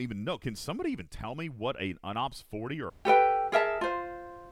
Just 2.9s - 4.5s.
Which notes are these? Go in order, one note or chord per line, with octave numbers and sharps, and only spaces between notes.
G4 A4 B4 G5
G#4 A#4 E5 A5
F4 C5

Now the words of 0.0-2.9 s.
even know. Can somebody even tell me what a, an Ops 40 or